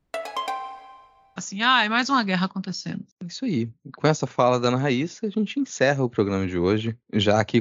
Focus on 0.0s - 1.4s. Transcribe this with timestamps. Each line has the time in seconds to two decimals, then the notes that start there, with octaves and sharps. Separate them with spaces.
0.14 E5
0.25 G#5
0.36 C6
0.48 G5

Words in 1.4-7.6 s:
assim, ah, é mais uma guerra acontecendo. Isso aí. Com essa fala da Ana Raíssa, a gente encerra o programa de hoje, já aqui